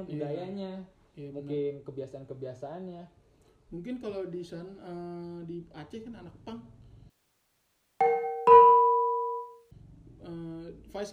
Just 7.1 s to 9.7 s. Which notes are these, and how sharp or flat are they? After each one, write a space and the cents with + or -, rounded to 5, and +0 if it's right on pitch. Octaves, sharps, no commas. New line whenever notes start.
A#4 +0 G5 -25
A#4 +0 B5 +0